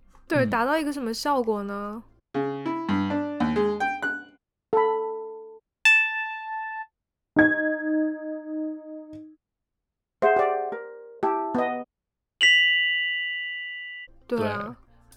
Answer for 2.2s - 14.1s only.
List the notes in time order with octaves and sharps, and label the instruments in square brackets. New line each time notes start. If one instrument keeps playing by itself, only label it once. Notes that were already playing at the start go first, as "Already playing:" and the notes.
[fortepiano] C#3
E4
G2
D4
D#2
G#3
G5
F#6
[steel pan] A4 B5
[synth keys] A5
[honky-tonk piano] D#4 G#6
[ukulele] G#4 E5 F#5 [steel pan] C5
[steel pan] G4 D5
[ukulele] A#4
[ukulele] E4 A5 [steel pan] G4
[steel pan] B3 D#5
[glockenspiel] B6 F7 F#7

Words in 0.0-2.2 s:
对，嗯。达到一个什么效果呢？